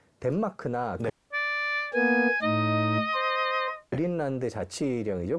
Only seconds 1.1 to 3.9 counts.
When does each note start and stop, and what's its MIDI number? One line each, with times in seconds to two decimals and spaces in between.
1.33 1.87 74
1.94 2.27 58
1.94 2.27 59
1.94 2.41 80
2.42 2.97 45
2.42 2.97 63
2.42 3.79 75
3.14 3.68 72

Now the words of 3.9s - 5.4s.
그린란드 자치령이죠.